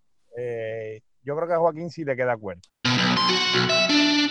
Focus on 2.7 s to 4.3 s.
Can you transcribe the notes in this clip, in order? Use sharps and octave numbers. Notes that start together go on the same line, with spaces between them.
B2
B1
C6
F#4
B1
E5
D4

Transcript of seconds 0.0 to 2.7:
Eh, yo creo que a Joaquín sí le queda acuerdo.